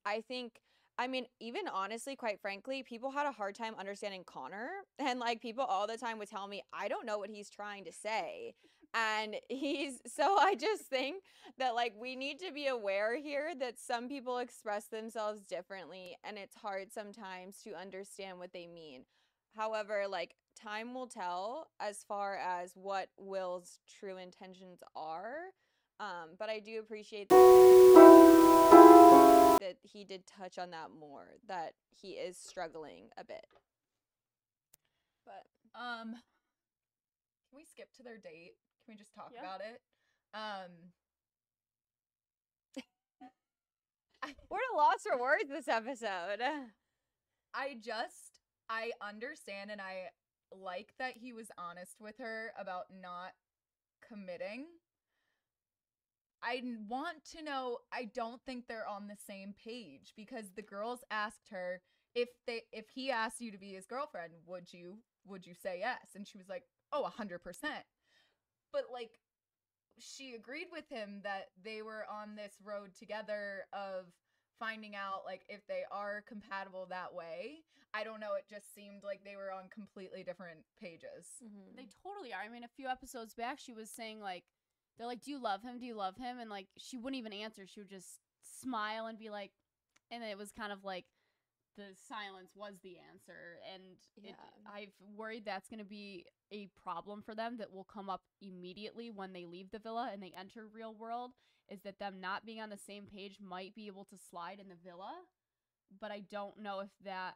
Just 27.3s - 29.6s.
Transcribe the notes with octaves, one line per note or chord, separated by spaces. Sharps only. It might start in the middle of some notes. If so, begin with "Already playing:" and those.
F#4 B4 A#5
D#4 E4 G4 F#5
E4 F4 G4 G#4
C#4